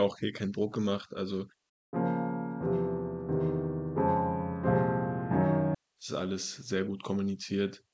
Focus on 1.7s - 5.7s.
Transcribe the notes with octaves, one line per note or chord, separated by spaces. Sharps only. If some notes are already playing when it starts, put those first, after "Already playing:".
C#3 F3 A#3
E2 C3 F3
E2 C3 D#3
F2 C#3 F3 G#3
C2 A#2 F3 G#3 C4
F#2 D#3 F#3